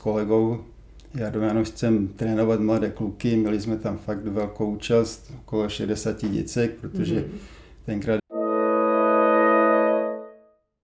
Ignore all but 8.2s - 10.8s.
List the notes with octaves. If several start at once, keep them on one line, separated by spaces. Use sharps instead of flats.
A3 E4 A4 B4 C#5 D#5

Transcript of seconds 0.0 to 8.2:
kolegou Jardojanošcem trénovat mladé kluky. Měli jsme tam fakt velkou účast, okolo 60 děcek, protože Mhm. tenkrát